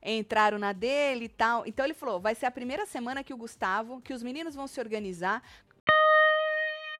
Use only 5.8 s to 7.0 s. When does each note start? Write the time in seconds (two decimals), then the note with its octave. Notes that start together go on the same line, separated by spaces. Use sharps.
5.89 D#5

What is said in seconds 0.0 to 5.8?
entraram na dele e tal. Então ele falou, vai ser a primeira semana que o Gustavo, que os meninos vão se organizar